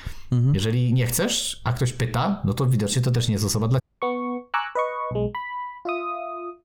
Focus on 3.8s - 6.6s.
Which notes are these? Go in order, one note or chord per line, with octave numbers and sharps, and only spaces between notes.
B3 C#6
G#5 A#5 C#6 D6 E6 F#6
B4 D#5 C#6
B1 G#3
B5
F4 E5 D#6